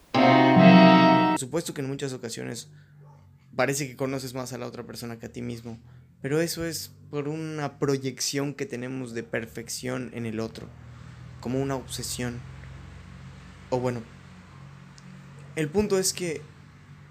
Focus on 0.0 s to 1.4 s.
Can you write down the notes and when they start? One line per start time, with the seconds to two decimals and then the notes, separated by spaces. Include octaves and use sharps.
0.14 C3 D#4 F4 F#4 C5
0.56 C#3 F3 F#3 A#3 D#4 F#4 E5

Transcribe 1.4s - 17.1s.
supuesto que en muchas ocasiones parece que conoces más a la otra persona que a ti mismo, pero eso es por una proyección que tenemos de perfección en el otro, como una obsesión. O bueno, el punto es que